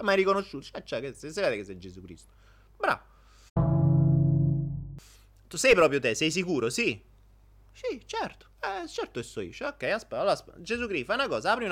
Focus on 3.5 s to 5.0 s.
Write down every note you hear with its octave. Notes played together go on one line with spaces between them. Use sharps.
G1 D#2 C#3 E3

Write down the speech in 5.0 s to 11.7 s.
Tu sei proprio te, sei sicuro? Sì. Sì, certo. Eh, certo che so io. Cioè, ok, aspetta, allora, aspetta. Gesù Cristo, fai una cosa, apri un